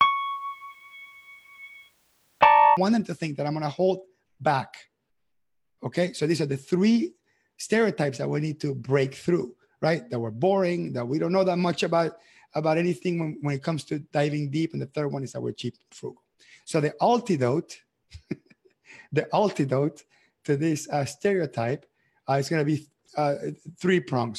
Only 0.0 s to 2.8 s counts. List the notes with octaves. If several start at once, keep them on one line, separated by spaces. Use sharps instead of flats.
C#6
D5 A5 A#5 C#6 D6